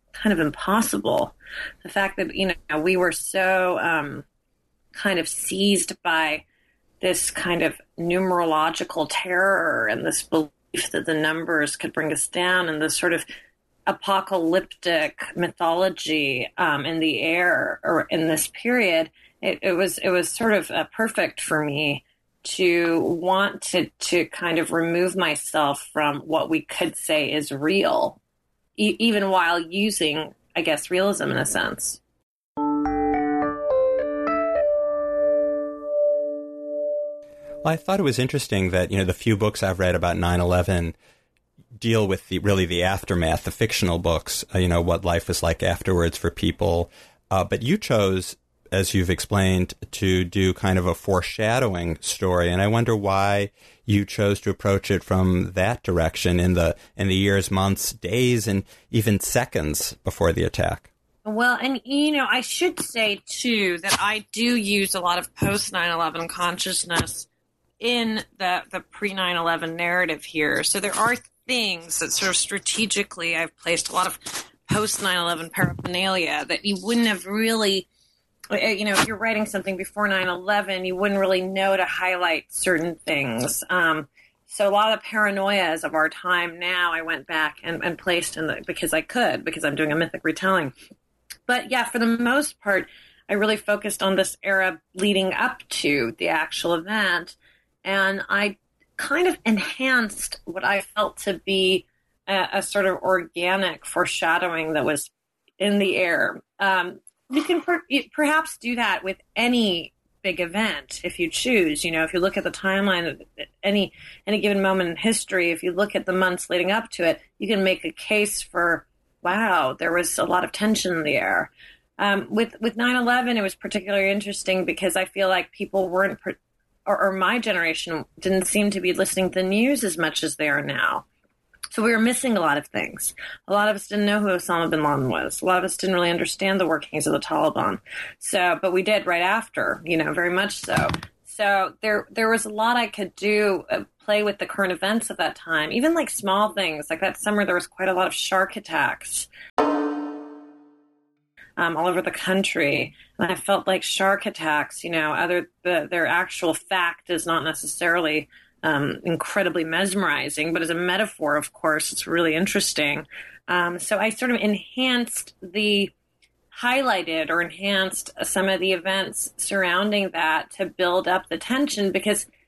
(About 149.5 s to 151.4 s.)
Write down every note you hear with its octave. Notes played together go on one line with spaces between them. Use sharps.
D3 D#4